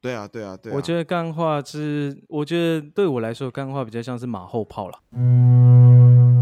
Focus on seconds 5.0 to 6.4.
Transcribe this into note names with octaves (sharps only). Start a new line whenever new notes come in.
B2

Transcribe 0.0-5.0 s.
对啊，对啊，对。我觉得干话是，我觉得对我来说干话比较像是马后炮了。